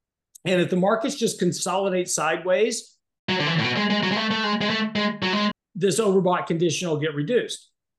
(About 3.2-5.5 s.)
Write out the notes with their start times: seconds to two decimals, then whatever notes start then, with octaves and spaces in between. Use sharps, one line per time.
3.29 F#3
3.40 D3
3.47 E3
3.59 A2
3.64 B2
3.77 G#3
3.90 G#3
4.03 F#3
4.12 G#3
4.16 A3
4.31 A3
4.44 G#3
4.61 G#3
4.70 A3
4.96 G#3
5.23 F#3
5.33 G#3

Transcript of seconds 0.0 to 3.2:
And if the markets just consolidate sideways,